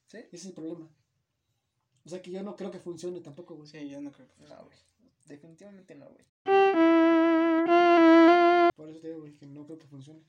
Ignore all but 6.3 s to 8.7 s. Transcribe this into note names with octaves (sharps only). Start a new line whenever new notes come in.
G4
E4
F4
E4
F4